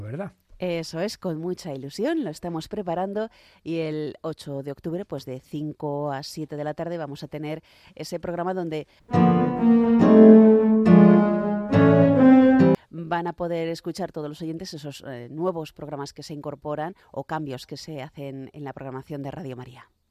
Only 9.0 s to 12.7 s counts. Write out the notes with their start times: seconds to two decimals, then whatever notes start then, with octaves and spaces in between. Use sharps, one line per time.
9.13 D3 F3 A#3 B3
9.56 A#3
9.99 G3 A3 C4 D#4 G#4 C#5
10.85 F3 G#3 A3 D4 F4
11.72 A2 E3 A3 C#4 D4
12.16 C4
12.59 E3 G3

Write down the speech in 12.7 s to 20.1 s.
van a poder escuchar todos los oyentes esos eh, nuevos programas que se incorporan o cambios que se hacen en la programación de Radio María.